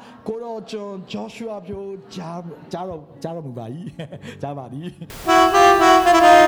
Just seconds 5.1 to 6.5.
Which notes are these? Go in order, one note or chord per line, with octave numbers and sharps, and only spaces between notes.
E4 F#4
F4 G4
E4 F#4
F4
E4
D#4 F4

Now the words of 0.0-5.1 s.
ကိုရောကျွန်ဂျောရှုအာဖြိုကြားကြားတော်ကြားတော်မူပါ၏ကြားပါသည်